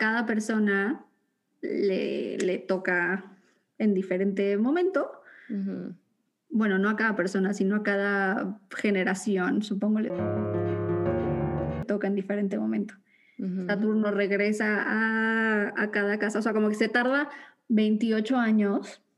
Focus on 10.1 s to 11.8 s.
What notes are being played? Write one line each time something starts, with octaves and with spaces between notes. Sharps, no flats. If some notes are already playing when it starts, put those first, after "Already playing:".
Already playing: F3 C#5
G#2
G#2
F3
F3
F3
D#2 C#5
D3
D#2
E3 C#5